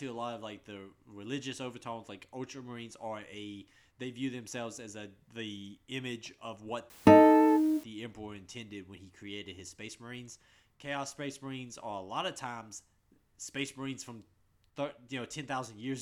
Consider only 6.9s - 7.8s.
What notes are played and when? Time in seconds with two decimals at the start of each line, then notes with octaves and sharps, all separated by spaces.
7.07 D#4 A4